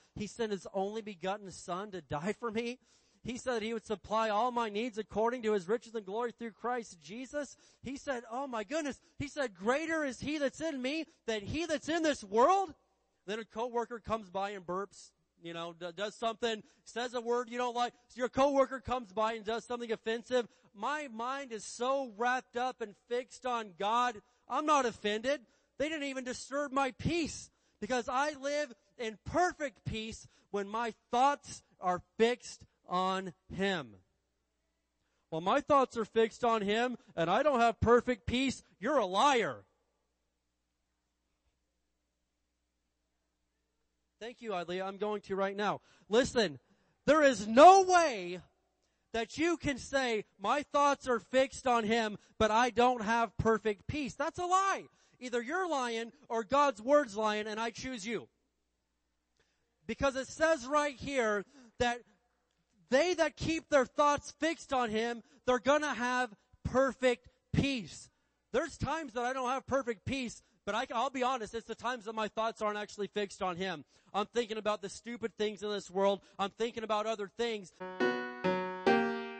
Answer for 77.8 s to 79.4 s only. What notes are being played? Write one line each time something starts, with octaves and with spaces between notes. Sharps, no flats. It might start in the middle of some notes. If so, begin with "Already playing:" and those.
Already playing: F#3
B3 F#4
F#3
A#3 G4